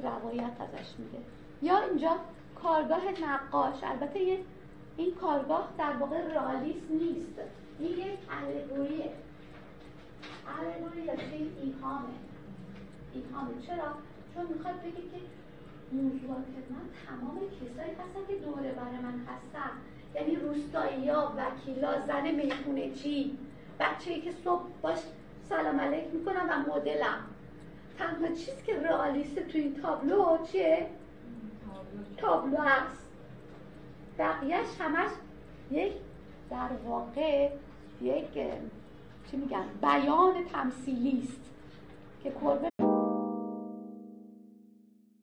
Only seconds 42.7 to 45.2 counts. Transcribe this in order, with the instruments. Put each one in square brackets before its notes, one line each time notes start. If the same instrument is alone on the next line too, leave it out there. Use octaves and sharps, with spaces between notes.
[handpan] G#3 A#3 D#4 G4 B4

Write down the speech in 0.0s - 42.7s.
روایت ازش میگه یا اینجا کارگاه نقاش. البته این کارگاه در واقع رالیس نیست. این یک الگوریه الگوری یا ایهامه. ایهامه چرا؟ چون می‌خواد بگه که موضوعات من تمام کسایی هستن که دوره برای من هستن. یعنی روستایی ها وکیلا زن می‌خونه چی؟ بچه که صبح باش سلام علیک می‌کنم و مدلم. تنها چیزی که رئالیست تو این تابلو چیه؟ تابلو هست. بقیهش همش یک در واقع یک چی میگن؟ بیان تمثیلی است که کربه